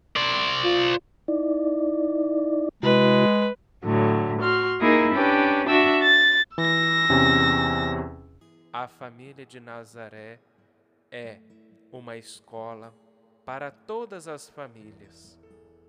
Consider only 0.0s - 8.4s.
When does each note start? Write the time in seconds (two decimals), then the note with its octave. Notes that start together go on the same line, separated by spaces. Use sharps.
0.16 C5 D5
0.64 F4
1.28 D#4 E4 D5
2.83 C3 G#3 E4 F#4 B4
3.83 A2 D3 F#3
4.41 F#4 C6 F6
4.80 A#3 D#4 E4 G#4 A#4
5.14 C#4 D4 G4 B4
5.67 D4 F#4 E5 E6
6.03 A6
6.58 E3 E6 A#6
7.09 E2 C3 C#4